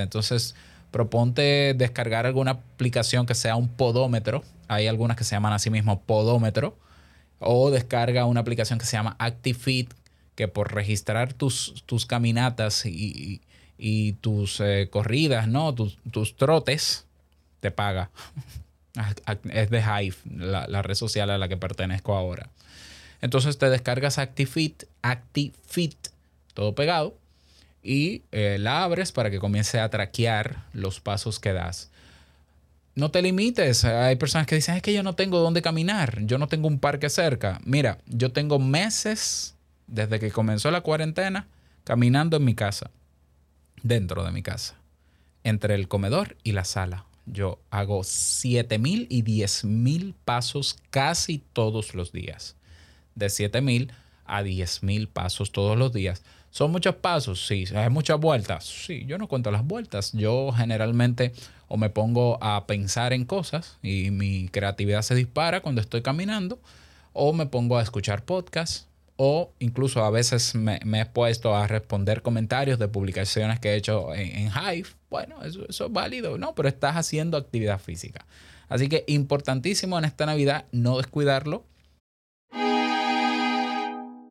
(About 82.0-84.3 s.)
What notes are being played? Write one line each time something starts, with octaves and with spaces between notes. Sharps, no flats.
B3 D#4 G#4 G5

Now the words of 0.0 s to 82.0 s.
Entonces, proponte descargar alguna aplicación que sea un podómetro. Hay algunas que se llaman así mismo podómetro. O descarga una aplicación que se llama ActiveFit, que por registrar tus, tus caminatas y, y- tus eh, corridas, ¿no? Tus, tus trotes, te paga. Es de Hive, la red social a la que pertenezco ahora. Entonces te descargas ActiveFit, ActiveFit, todo pegado, y eh, la abres para que comience a traquear los pasos que das. No te limites. Hay personas que dicen, es que yo no tengo dónde caminar, yo no tengo un parque cerca. Mira, yo tengo meses desde que comenzó la cuarentena caminando en mi casa, dentro de mi casa, entre el comedor y la sala. Yo hago 7000 y 10000 pasos casi todos los días. De 7000 a 10000 pasos todos los días. ¿Son muchos pasos? Sí. ¿Hay muchas vueltas? Sí, yo no cuento las vueltas. Yo generalmente o me pongo a pensar en cosas y mi creatividad se dispara cuando estoy caminando, o me pongo a escuchar podcasts, o incluso a veces me, he puesto a responder comentarios de publicaciones que he hecho en, en Hive. Bueno, eso, eso es válido, ¿no? Pero estás haciendo actividad física. Así que importantísimo en esta Navidad no descuidarlo,